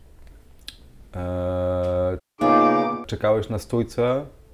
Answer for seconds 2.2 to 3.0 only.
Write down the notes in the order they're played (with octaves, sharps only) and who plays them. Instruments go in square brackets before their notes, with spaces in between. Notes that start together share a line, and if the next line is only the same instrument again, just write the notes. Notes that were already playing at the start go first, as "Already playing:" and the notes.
[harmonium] A#2 D#4 G#4 [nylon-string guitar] C#3 F4 [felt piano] A#3 B3 [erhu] D6